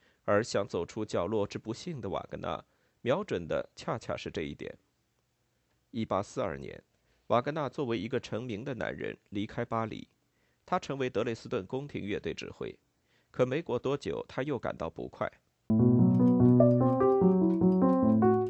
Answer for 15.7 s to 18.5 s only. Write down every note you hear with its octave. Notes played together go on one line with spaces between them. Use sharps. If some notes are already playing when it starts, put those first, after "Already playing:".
Already playing: A2
B2
F#3
B3
B2
D5
C4
G4
F#3
E4
F#3
C4
A2
F#4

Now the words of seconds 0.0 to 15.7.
而想走出角落之不幸的瓦格纳，瞄准的恰恰是这一点。1842年，瓦格纳作为一个成名的男人离开巴黎，他成为德累斯顿宫廷乐队指挥。可没过多久，他又感到不快。